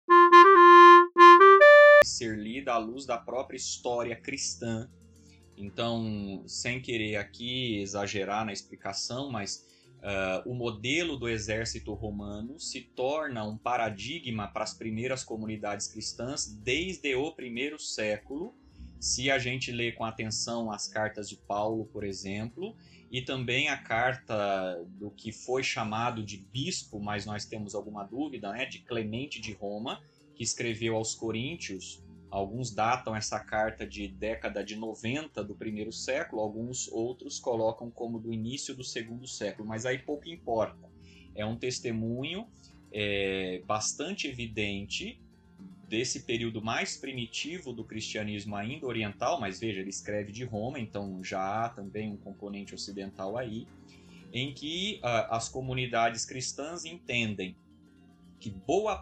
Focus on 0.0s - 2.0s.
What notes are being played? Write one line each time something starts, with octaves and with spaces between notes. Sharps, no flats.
F4
F4
G4
F4
F4
G4
D5